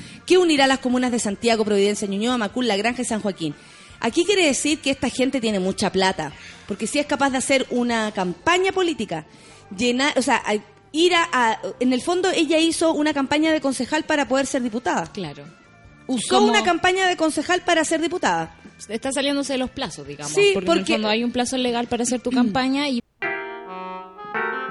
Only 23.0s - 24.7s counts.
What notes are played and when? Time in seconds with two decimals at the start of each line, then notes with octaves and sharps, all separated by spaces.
23.22 A#3 E4 F4 G4
23.67 F#3
24.18 G#4
24.35 A3 F#4 G4 A#4
24.52 C4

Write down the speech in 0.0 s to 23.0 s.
que unirá las comunas de Santiago, Providencia, Ñuñoa, Macul, La Granja y San Joaquín. Aquí quiere decir que esta gente tiene mucha plata, porque si es capaz de hacer una campaña política, llenar, o sea, ir a, a- en el fondo ella hizo una campaña de concejal para poder ser diputada. Claro. Usó Como- una campaña de concejal para ser diputada. está saliéndose de los plazos, digamos. Sí, porque, en porque- el fondo hay un plazo legal para hacer tu campaña y